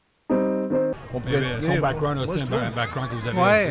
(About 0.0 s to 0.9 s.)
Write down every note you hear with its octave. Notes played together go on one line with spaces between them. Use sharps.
G3 C4 D#4
D#3 C4 D#4 C5